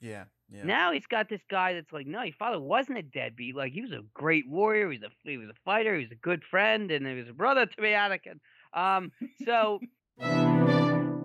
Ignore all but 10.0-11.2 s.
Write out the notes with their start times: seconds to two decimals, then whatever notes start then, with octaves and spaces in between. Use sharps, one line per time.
10.21 C3 E3 B3 D4 E5
10.67 D5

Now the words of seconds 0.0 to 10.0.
Yeah. Yeah. Now he's got this guy that's like, no, your father wasn't a deadbeat. Like he was a great warrior. He was a he was a fighter. He was a good friend, and he was a brother to me, Anakin. Um, so